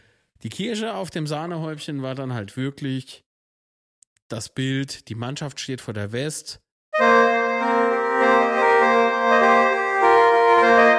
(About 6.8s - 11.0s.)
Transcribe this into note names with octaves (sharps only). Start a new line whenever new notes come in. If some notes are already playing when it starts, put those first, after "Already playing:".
D#5
A#3 C5
A#3
C4 A#4
G4
A#3 C5
D#5
G4
C5
A#4
A#3 C5
A#3
D#5
G4 C5
G4
F4 A#4
F4
A#4
A#3 C5
D#5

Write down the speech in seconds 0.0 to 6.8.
die Kirsche auf dem Sahnehäubchen war dann halt wirklich das Bild, die Mannschaft steht vor der West